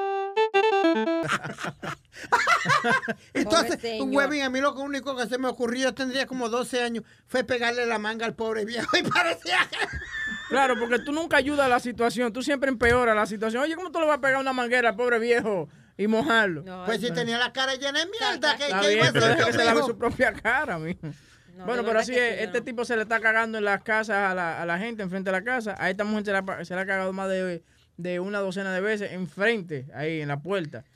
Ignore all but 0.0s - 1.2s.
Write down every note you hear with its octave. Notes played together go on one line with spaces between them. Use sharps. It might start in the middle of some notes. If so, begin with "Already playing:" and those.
Already playing: G4
A4
G4
A4
G4
E4
A3
E4